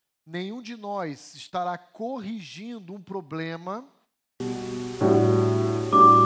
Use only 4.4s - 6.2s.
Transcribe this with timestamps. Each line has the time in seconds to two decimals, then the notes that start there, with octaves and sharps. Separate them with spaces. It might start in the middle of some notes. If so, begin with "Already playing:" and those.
Already playing: B2 G3
5.01 A2 G3 D4 F#4
5.92 A2 G3 D4 F#4 D6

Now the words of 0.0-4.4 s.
nenhum de nós estará corrigindo um problema